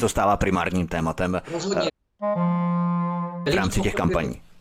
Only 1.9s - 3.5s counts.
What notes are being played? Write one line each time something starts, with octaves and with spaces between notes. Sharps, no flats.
G#3
F3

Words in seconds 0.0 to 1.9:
to stává primárním tématem Rozhodně.